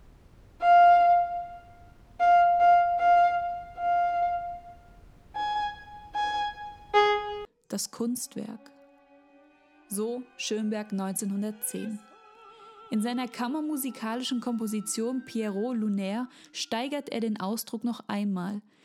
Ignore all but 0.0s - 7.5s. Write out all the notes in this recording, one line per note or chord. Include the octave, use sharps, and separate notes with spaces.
F5
F5
F5
F5
F5
G#5
G#5
G#4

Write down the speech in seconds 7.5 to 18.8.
das Kunstwerk. So Schönberg 1910. In seiner kammermusikalischen Komposition Pierrot Lunaire steigert er den Ausdruck noch einmal.